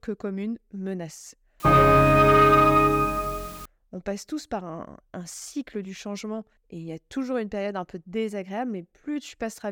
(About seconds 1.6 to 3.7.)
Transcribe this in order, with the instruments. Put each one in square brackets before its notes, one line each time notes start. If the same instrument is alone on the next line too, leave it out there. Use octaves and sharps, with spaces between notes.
[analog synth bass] F1 [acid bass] C#3 [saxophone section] G#3 D#4 [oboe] D#6